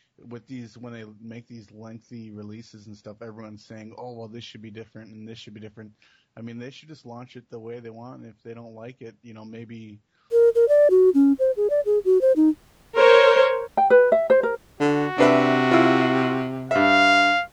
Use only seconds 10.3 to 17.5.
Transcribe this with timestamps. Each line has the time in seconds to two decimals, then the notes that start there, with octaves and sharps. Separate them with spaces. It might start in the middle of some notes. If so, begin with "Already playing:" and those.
10.31 A#4
10.55 A#4
10.69 D5
10.90 F#4
11.14 C#4
11.39 C5
11.57 G#4
11.70 D5
11.86 G#4
12.05 F#4
12.21 C5
12.36 D#4
12.95 A#4 C5 C#5
13.77 G5
13.90 B4
14.12 E5
14.30 C5
14.43 A#4
14.80 D3 F#4
15.18 C3 D4 B4 E5
15.71 E4 F4
16.71 G2 E5 F5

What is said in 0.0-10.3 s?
with these when they make these lengthy releases and stuff, everyone's saying, "Oh, well, this should be different and this should be different." I mean, they should just launch it the way they want. And if they don't like it, you know, maybe